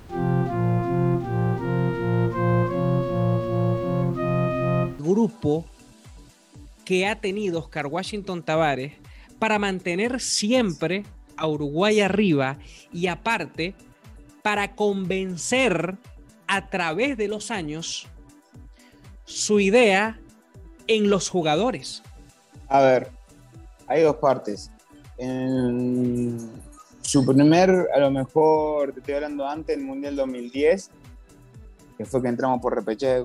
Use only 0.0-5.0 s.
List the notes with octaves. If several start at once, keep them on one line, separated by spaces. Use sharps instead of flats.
C3 F3 G4
A#2 F3 F4
C3 F3
A#2 F3 G4
C3 F3 A#4
A#2 F3
A#2 F3 C5
C3 F3 C#5
A#2 F3
A#2 F3
C3 F3
C3 F3 D#5
C3 F3